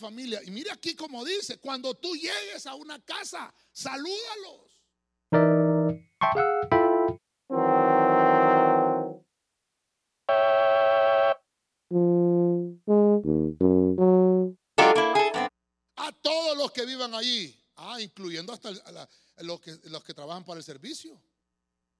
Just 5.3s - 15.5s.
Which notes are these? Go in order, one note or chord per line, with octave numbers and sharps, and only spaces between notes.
E3 D#4 A#4 D5 E5
E5 G5 A5 C6 C#6
G#4 F5 F#5 E6
E4 F4 A4 E5 G5 B5
D#3 E3 F#3 C4
C#5 E5 G5
F3
G#3
D#2
F#2
F#3
F#3 G#3 D4 F4 G4 A4
A#3 E4
G#4 A4
G2 B3 C4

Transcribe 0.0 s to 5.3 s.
familia, y mire aquí como dice, cuando tú llegues a una casa, salúdalos